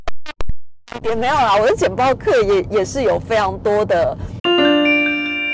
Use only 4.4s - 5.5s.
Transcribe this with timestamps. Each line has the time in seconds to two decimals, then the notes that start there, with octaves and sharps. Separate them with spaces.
4.44 F4 F7
4.58 D4
4.65 G6
4.85 D7
5.06 G6
5.26 G6